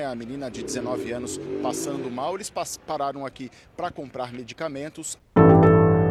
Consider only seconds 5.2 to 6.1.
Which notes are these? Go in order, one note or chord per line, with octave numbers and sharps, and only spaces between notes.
A1 G2 E3 A4
G4
A4